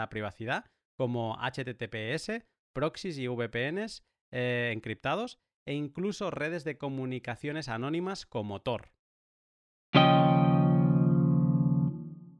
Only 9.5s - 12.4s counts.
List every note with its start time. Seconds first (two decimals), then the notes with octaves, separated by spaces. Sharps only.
9.95 D#2 C#3 F3 C#4 D#5 G5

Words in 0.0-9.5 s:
la privacidad, como HTTPS, proxies y VPNs eh, encriptados, e incluso redes de comunicaciones anónimas como Tor.